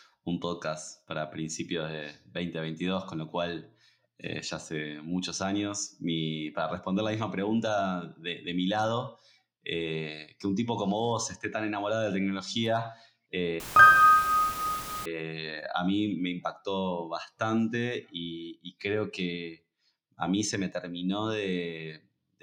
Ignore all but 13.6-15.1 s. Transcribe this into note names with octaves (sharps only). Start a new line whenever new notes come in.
D#6 G6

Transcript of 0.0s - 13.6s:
un podcast para principios de 2022, con lo cual eh, ya hace muchos años. para responder la misma pregunta de, mi lado, eh, que un tipo como vos esté tan enamorado de tecnología,